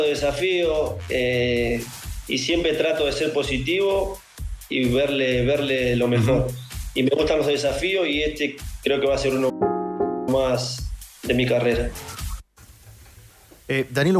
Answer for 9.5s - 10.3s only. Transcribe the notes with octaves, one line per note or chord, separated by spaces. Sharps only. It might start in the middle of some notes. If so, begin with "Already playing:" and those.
Already playing: F#3 C4 D#4
F#3 F4 G#4
C4 D#4 F4 G#4